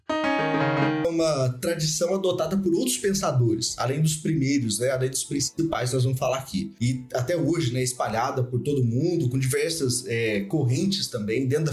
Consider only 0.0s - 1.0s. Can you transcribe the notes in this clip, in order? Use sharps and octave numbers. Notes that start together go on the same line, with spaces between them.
D#4
C#4
D#3
D#3
C#3
C#3
D#3